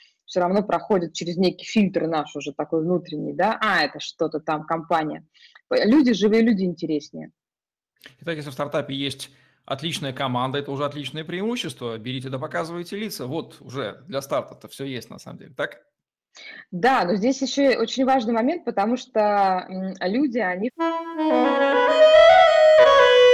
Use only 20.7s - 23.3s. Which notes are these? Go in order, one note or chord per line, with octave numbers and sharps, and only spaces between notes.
E4
D#4
B3
C#4
C#4
B4
D#5
D#5
E5
F#5
E5
D#5
B4
C#5
B4